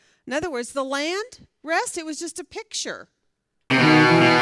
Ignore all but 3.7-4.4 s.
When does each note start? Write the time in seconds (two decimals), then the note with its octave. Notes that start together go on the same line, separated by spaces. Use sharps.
3.71 C3
3.79 B2 D#3
4.07 E3
4.21 B2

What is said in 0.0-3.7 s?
In other words, the land rest, it was just a picture,